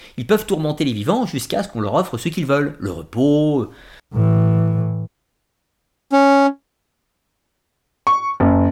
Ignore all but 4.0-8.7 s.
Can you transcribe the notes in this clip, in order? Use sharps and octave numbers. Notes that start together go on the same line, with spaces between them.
A2 E3
C#4
C#6
F#1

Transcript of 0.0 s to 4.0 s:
Ils peuvent tourmenter les vivants jusqu'à ce qu'on leur offre ce qu'ils veulent, le repos,